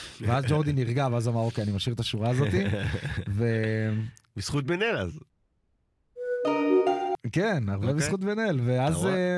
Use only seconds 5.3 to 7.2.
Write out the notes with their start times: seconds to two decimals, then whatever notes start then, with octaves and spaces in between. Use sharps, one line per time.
6.17 B4
6.45 D4 A#4 D#5
6.69 F#4
6.87 F5 G5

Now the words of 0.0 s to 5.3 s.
ואז ג'ורדי נרגע, ואז אמר, אוקיי, אני משאיר את השורה הזאתי. בזכות בן אל אז.